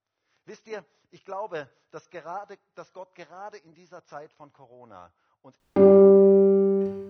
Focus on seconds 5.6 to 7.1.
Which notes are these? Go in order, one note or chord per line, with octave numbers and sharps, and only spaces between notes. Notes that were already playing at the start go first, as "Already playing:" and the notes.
G3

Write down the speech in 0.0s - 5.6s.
Wisst ihr, ich glaube, dass, gerade, dass Gott gerade in dieser Zeit von Corona uns